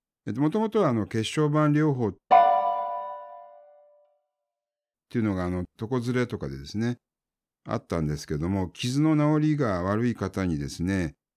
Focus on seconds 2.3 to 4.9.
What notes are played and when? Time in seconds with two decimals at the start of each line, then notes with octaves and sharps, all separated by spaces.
2.31 D5 F5 F#5 B5